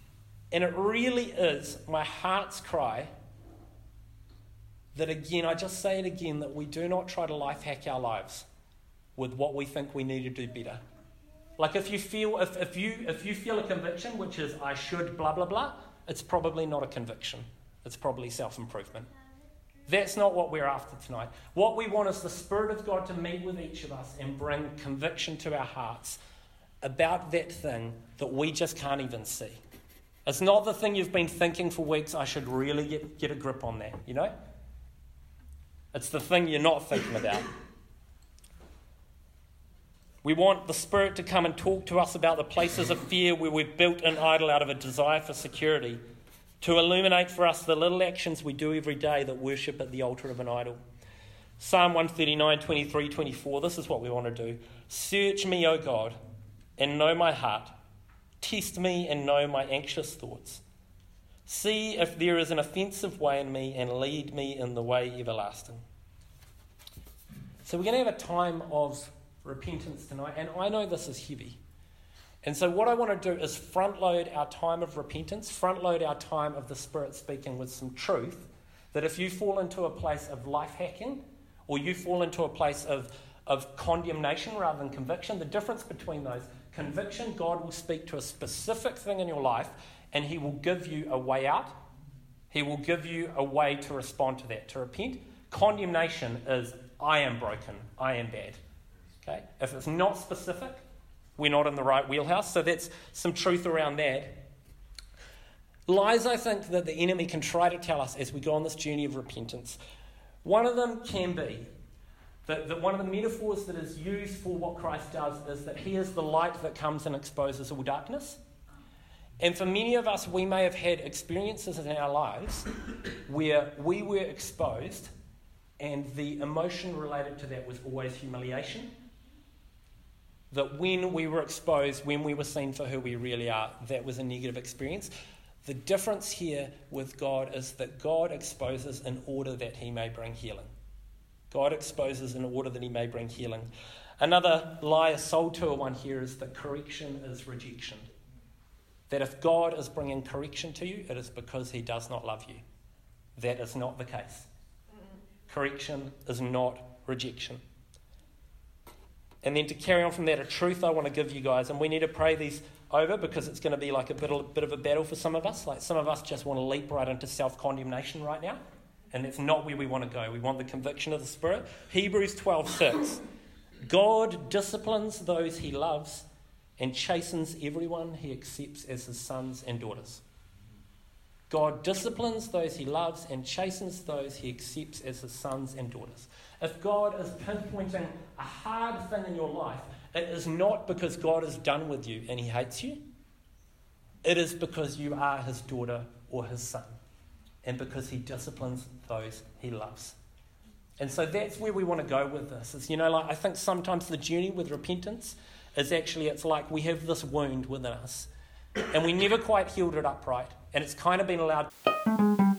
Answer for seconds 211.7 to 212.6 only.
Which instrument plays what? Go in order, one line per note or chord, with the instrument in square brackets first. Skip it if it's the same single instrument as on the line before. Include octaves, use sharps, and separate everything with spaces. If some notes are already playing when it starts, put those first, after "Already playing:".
[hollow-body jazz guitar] D#5
A3
G#3
G3